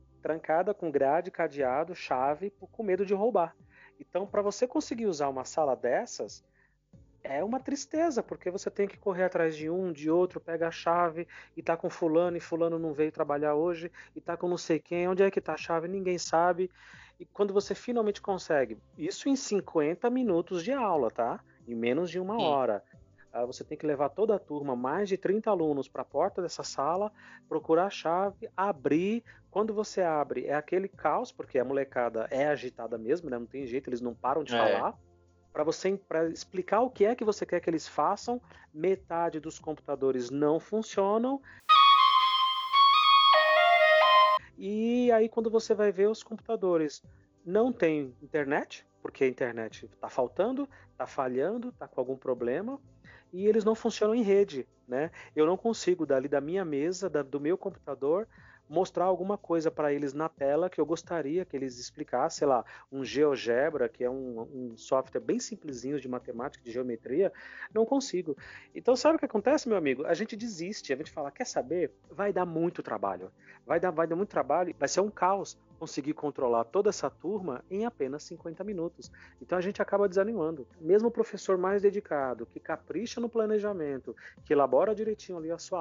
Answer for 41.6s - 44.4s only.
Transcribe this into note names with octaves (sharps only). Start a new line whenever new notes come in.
D#6
C#6
C6
C6
C#6
D#6
C#6
D#5
F5
D#5
C6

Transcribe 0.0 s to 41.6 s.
trancada com grade, cadeado, chave, com medo de roubar. Então, para você conseguir usar uma sala dessas, é uma tristeza, porque você tem que correr atrás de um, de outro, pega a chave e tá com fulano e fulano não veio trabalhar hoje e tá com não sei quem, onde é que tá a chave, ninguém sabe. E quando você finalmente consegue, isso em 50 minutos de aula, tá? Em menos de uma hora. Uh, você tem que levar toda a turma, mais de 30 alunos, para a porta dessa sala, procurar a chave, abrir. Quando você abre, é aquele caos, porque a molecada é agitada mesmo, né? Não tem jeito, eles não param de é. falar para você pra explicar o que é que você quer que eles façam, metade dos computadores não funcionam